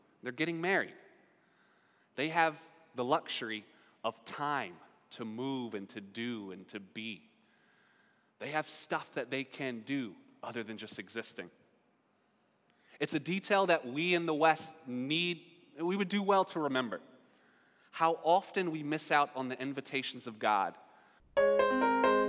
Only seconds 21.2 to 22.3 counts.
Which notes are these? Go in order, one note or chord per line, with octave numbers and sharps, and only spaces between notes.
G#3 C#5
C5
C4
A#4
G#3 C5